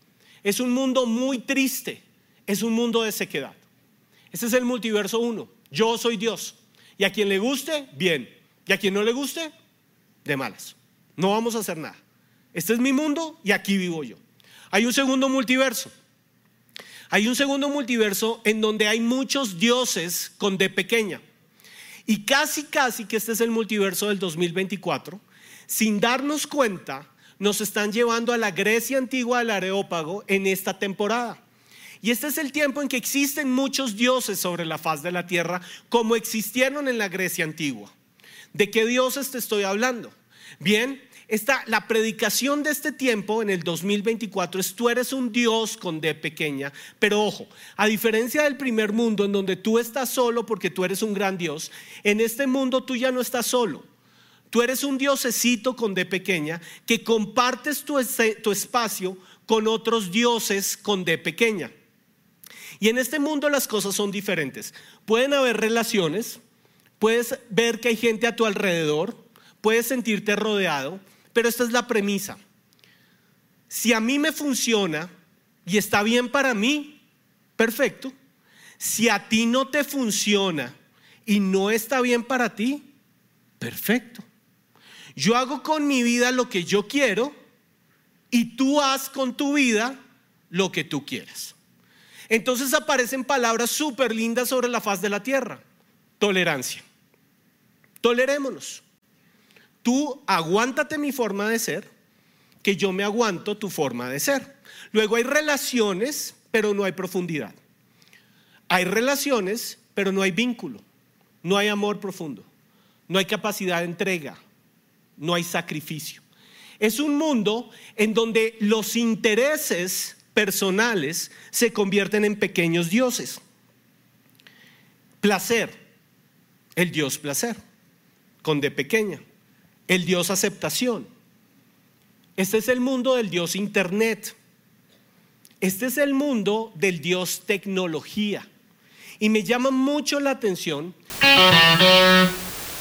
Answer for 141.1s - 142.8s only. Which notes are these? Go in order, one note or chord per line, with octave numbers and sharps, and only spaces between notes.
C#4
F#3
E3
F#3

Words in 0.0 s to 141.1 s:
Es un mundo muy triste, es un mundo de sequedad. Ese es el multiverso uno. Yo soy Dios. Y a quien le guste, bien. Y a quien no le guste, de malas. No vamos a hacer nada. Este es mi mundo y aquí vivo yo. Hay un segundo multiverso. Hay un segundo multiverso en donde hay muchos dioses con D pequeña. Y casi, casi que este es el multiverso del 2024. Sin darnos cuenta, nos están llevando a la Grecia antigua del Areópago en esta temporada. Y este es el tiempo en que existen muchos dioses sobre la faz de la tierra, como existieron en la Grecia antigua. ¿De qué dioses te estoy hablando? Bien, esta, la predicación de este tiempo en el 2024 es tú eres un Dios con D pequeña, pero ojo, a diferencia del primer mundo en donde tú estás solo porque tú eres un gran Dios, en este mundo tú ya no estás solo. Tú eres un diosecito con D pequeña que compartes tu, tu espacio con otros dioses con D pequeña. Y en este mundo las cosas son diferentes. Pueden haber relaciones, puedes ver que hay gente a tu alrededor, puedes sentirte rodeado, pero esta es la premisa. Si a mí me funciona y está bien para mí, perfecto. Si a ti no te funciona y no está bien para ti, perfecto. Yo hago con mi vida lo que yo quiero y tú haz con tu vida lo que tú quieras. Entonces aparecen palabras súper lindas sobre la faz de la tierra. Tolerancia. Tolerémonos. Tú aguántate mi forma de ser, que yo me aguanto tu forma de ser. Luego hay relaciones, pero no hay profundidad. Hay relaciones, pero no hay vínculo. No hay amor profundo. No hay capacidad de entrega. No hay sacrificio. Es un mundo en donde los intereses personales se convierten en pequeños dioses. Placer, el dios placer, con de pequeña. El dios aceptación. Este es el mundo del dios internet. Este es el mundo del dios tecnología. Y me llama mucho la atención